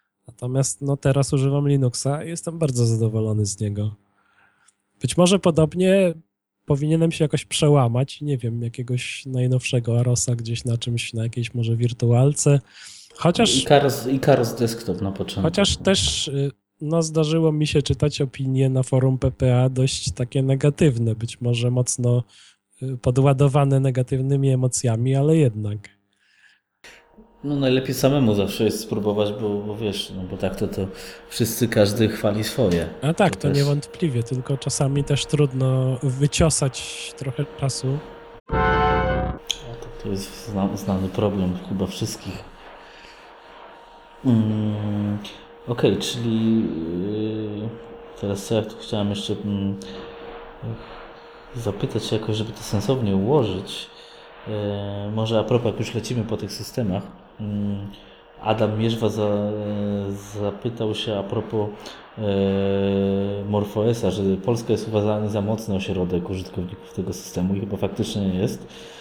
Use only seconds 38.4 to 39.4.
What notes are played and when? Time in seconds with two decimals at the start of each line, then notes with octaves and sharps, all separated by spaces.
38.52 F#1 B1 F3 A4 C5 F#5